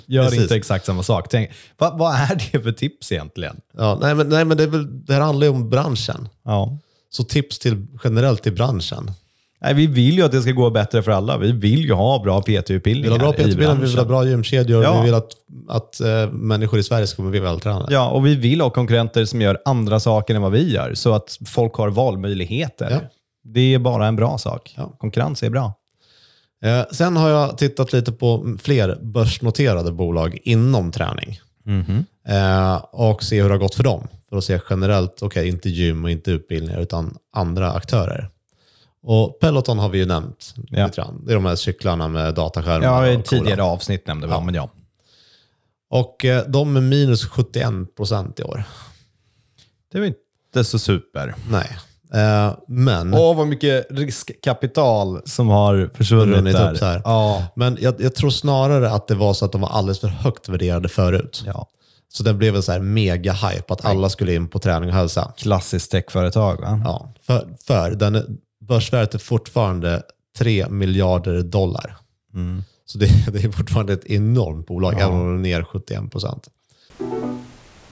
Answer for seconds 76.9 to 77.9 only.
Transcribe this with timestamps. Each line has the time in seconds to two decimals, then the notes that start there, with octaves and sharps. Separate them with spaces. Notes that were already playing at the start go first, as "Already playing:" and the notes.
76.99 B2 E4 G4
77.11 F#4 A4
77.17 B2
77.22 B3 D4